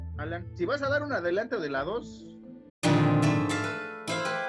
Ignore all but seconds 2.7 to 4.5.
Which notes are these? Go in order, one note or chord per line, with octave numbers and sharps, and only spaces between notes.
F2 A#2 D3 D#3 G#3 F4
G#2 A3 E5
A4 E5 F5
B4
E4 C5 F5
G4 B4